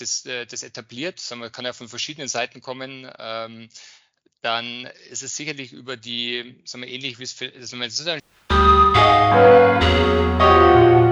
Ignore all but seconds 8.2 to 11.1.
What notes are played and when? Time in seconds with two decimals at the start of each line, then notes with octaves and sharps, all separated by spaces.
8.50 D2 G3 D#6
8.94 G#2 F#4 G#4 D#5 F5
9.32 F#2 A#3 C#4 B4
9.81 E2 F#3 G#4
10.40 F3 F#4 G4 C#5 D#5 F#5
10.75 A#2